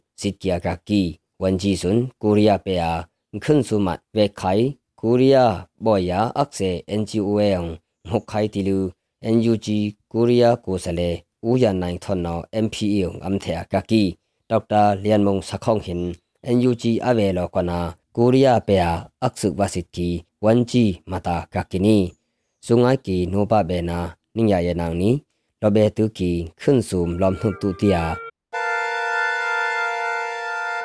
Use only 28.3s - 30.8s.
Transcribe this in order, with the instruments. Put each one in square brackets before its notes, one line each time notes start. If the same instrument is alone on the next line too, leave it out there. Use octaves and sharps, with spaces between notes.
[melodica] A#4 B4 F5 A5